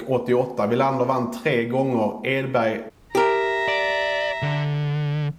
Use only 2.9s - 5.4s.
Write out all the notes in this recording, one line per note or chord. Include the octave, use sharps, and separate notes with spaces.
G4 A#4 E5 A#5
D5
D3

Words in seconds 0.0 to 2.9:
88. Wilander vann tre gånger, Edberg